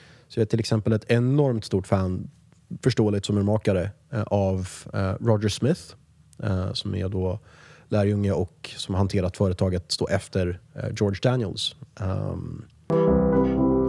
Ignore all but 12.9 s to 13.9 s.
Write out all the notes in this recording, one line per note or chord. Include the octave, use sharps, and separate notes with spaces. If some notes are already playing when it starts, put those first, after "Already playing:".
Already playing: E3 G3
C2
C3 B4
C3 E4
G4